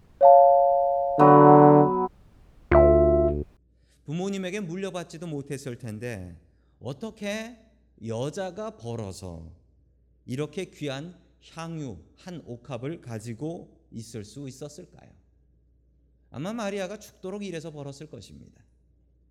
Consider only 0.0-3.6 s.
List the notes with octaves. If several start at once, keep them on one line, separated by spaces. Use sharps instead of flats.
C#5 F5 A5
D3 F#3 B3
D2 F4 E5